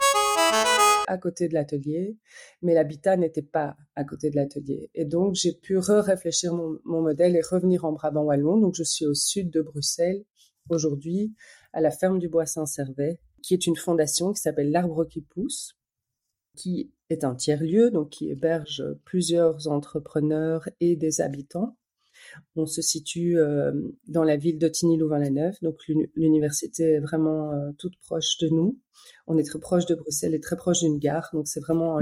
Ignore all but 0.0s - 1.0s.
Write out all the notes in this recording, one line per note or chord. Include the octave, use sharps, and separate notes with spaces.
C#5
G#4
E4
A3
B4
G#4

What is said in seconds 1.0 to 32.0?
à côté de l'atelier, mais l'habitat n'était pas à côté de l'atelier. Et donc j'ai pu re-réfléchir mon, mon, modèle et revenir en Brabant wallon. Donc je suis au sud de Bruxelles aujourd'hui à la ferme du Bois Saint-Servais, qui est une fondation qui s'appelle l'Arbre qui pousse, qui est un tiers-lieu, donc qui héberge plusieurs entrepreneurs et des habitants. On se situe euh, dans la ville de louvain donc l'université est vraiment euh, toute proche de nous. On est très proche de Bruxelles et très proche d'une gare, donc c'est vraiment un